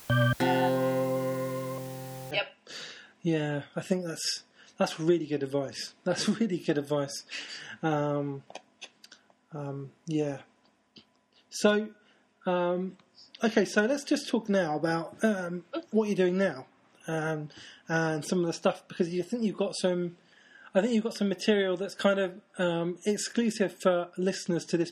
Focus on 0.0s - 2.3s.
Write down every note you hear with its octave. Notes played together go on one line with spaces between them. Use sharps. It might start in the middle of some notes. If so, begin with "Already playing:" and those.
B2 D5 G6
C3 F3 F#5 A5
C5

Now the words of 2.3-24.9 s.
Yep. Yeah, I think that's that's really good advice. That's really good advice. Um, um, yeah. So, um, okay, so let's just talk now about um, what you're doing now um, and some of the stuff because you think you've got some. I think you've got some material that's kind of um, exclusive for listeners to this